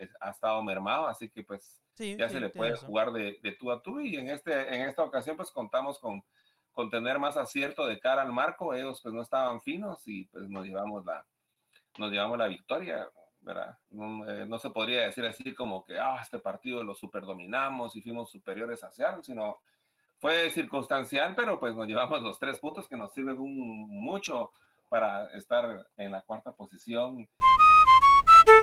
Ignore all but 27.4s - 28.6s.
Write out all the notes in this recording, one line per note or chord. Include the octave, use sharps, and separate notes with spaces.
C6
D#6
C6
C#6
E6
A4